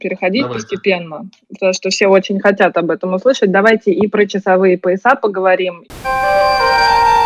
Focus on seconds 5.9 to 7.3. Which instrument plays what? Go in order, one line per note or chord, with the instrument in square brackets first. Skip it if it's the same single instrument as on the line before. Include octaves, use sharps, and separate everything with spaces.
[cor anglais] C5 [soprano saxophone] G5
[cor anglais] D5
C5
A#4
[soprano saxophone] G5
A5
A5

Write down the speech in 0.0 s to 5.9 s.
переходить давайте. постепенно, потому что все очень хотят об этом услышать. Давайте и про часовые пояса поговорим,